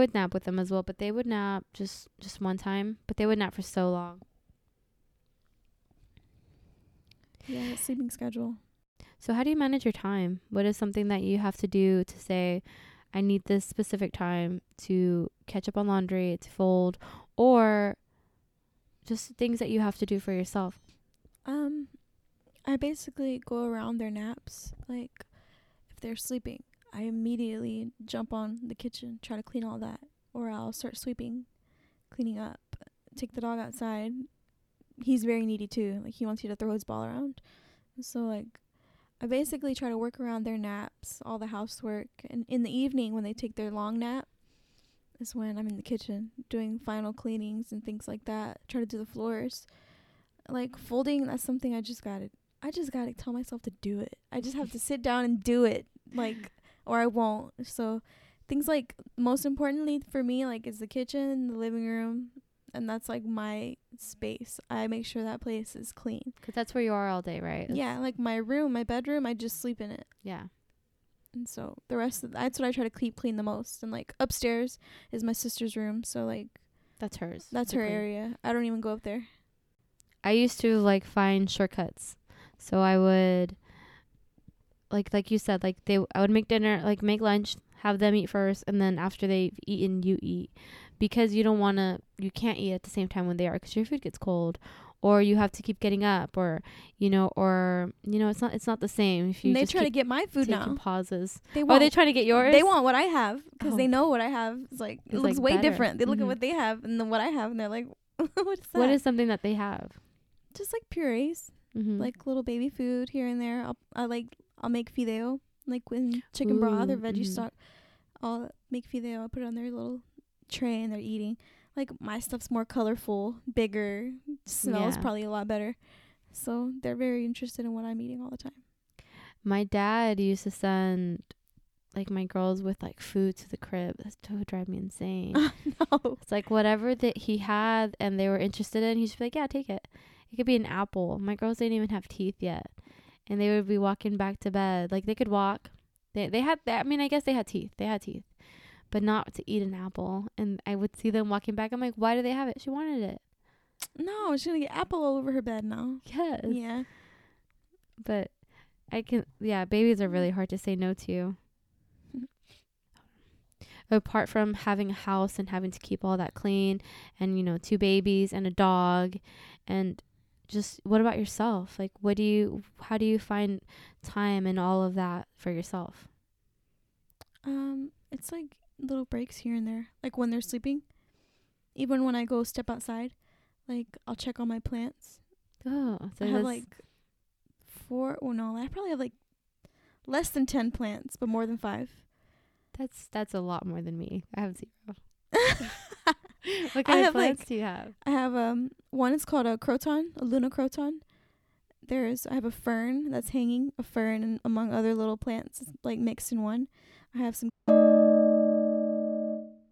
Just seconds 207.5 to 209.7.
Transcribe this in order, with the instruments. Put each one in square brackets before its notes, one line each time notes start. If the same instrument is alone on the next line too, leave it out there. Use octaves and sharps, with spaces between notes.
[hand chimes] A3 D#4 D5 D#5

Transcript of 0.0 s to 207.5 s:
would nap with them as well, but they would nap just just one time, but they would nap for so long. Yeah, sleeping schedule. So how do you manage your time? What is something that you have to do to say I need this specific time to catch up on laundry, to fold, or just things that you have to do for yourself? Um, I basically go around their naps. Like, if they're sleeping, I immediately jump on the kitchen, try to clean all that, or I'll start sweeping, cleaning up, take the dog outside. He's very needy too. Like he wants you to throw his ball around. So like, I basically try to work around their naps, all the housework, and in the evening when they take their long nap, is when I'm in the kitchen doing final cleanings and things like that. Try to do the floors like folding that's something i just gotta i just gotta tell myself to do it i just have to sit down and do it like or i won't so things like most importantly for me like is the kitchen the living room and that's like my space i make sure that place is clean Because that's where you are all day, right? yeah like my room my bedroom i just sleep in it Yeah. and so the rest of that's what i try to keep clean the most and like upstairs is my sister's room so like That's hers. that's her clean. area i don't even go up there I used to like find shortcuts. So I would like like you said like they I would make dinner, like make lunch, have them eat first and then after they've eaten you eat because you don't want to you can't eat at the same time when they are cuz your food gets cold or you have to keep getting up or you know or you know it's not it's not the same if you and they try to get my food now pauses. they Are want they trying to get yours? They want what I have because Oh. they know what I have. It's like it looks like, way better. different. They look Mhm. at what they have and then what I have, and they're like, "What is that?" What is something that they have? just like purees, Mm-hmm. like little baby food here and there. I'll I like I'll make fideo, like with chicken broth or Ooh, veggie mhm. stock. I'll make fideo. I'll put it on their little tray and they're eating. Like my stuff's more colorful, bigger, smells Yeah. probably a lot better. So they're very interested in what I'm eating all the time. My dad used to send like my girls with like food to the crib. That would drive me insane. no. it's like whatever that he had and they were interested in, be like, Yeah, take it. It could be an apple. My girls didn't even have teeth yet. And they would be walking back to bed. Like they could walk. They they had I mean, I guess they had teeth. They had teeth. But not to eat an apple. And I would see them walking back. I'm like, Why do they have it? She wanted it. No, she's gonna get apple all over her bed now. Yes. Yeah. But I can yeah, babies are really hard to say no to. Apart from having a house and having to keep all that clean and you know, two babies and a dog and just what about yourself? Like what do you how do you find time and all of that for yourself? Um, it's like little breaks here and there, like when they're sleeping. Even when I go step outside, like I'll check on my plants. Oh, so I have like four. Well, no, I probably have like less than ten plants, but more than five. that's that's a lot more than me. I have zero. What kind of have, like- plants do you have? I have um one is called a croton, a luna croton. There's I have a fern that's hanging, a fern and among other little plants like mixed in one. I have some